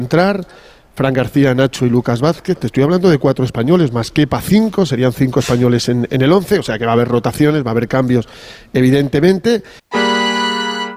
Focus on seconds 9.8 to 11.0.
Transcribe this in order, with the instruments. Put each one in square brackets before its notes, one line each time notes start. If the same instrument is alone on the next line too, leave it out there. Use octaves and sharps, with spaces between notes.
[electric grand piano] G3 A#3 G#4 [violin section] B5 F#6 B6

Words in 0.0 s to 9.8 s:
entrar. Fran García, Nacho y Lucas Vázquez. Te estoy hablando de cuatro españoles, más Kepa cinco, serían cinco españoles en, el once, o sea que va a haber rotaciones, va a haber cambios, evidentemente,